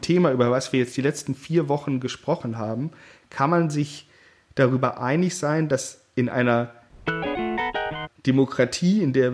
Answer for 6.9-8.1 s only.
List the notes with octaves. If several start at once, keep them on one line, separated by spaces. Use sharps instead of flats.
E3 A4 E6 F#6
B3 D4 G#4 C#5 G5
A3 F4 F#5
B3 A4 B4 F#5 A#5
G#4 A#4 D#5 F#5 G5
D#3 D#4 F#5 C6